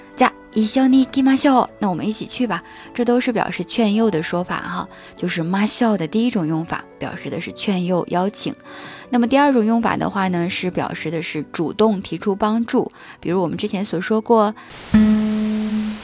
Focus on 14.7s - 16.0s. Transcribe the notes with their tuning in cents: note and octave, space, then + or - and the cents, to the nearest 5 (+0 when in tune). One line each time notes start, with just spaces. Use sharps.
A3 -45